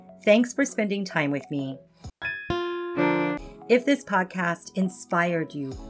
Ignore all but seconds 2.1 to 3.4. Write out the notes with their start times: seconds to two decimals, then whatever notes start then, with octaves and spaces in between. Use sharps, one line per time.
2.22 G#6 A6 D#7
2.50 F4
2.97 D3 F3 D4 A#4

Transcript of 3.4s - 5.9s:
If this podcast inspired you,